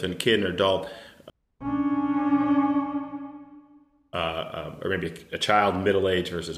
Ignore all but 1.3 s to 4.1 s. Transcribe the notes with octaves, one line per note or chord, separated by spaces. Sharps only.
C#4 D4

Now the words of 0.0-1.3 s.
in a kid or adult, uh,